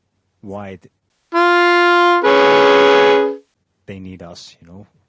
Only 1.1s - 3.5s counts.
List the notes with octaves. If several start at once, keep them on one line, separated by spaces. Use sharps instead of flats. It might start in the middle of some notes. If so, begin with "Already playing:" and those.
F4
C#4 G#4 B4